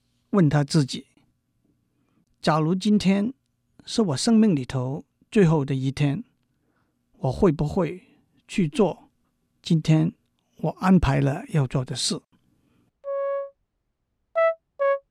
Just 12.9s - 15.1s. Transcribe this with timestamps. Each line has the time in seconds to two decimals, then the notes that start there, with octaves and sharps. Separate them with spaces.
13.06 C#5
14.36 E5
14.80 C#5